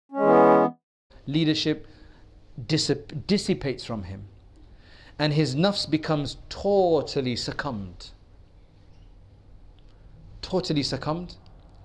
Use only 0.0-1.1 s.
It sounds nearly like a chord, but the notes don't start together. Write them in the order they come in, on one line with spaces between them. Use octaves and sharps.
C#4 G#3 E3 B3